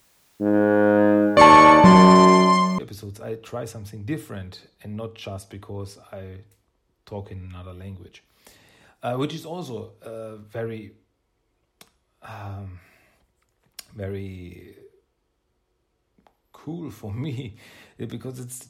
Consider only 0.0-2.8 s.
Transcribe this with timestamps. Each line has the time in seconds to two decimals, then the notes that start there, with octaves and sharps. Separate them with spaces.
0.41 G#2
1.37 D#2 D5 A5 C#6
1.84 F#2 F#3 C6